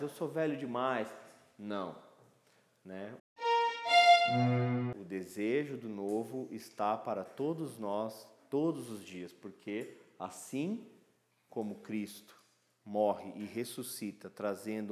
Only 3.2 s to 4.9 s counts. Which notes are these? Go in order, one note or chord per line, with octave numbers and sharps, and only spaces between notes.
A#4
F5
B2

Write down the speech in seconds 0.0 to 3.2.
eu sou velho demais. Não. Né?